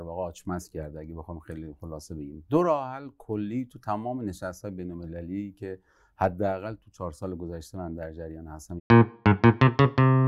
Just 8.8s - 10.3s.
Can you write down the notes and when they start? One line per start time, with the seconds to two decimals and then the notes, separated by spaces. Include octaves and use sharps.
8.90 A#2
9.26 G#2
9.44 A#2
9.61 C3
9.79 C#3
9.98 C3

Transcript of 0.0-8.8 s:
واقع آچمز کرده اگه بخوام خیلی خلاصه بگیم. دو راه حل کلی تو تمام نشست های بین که حداقل تو چهار سال گذشته من در جریان هستم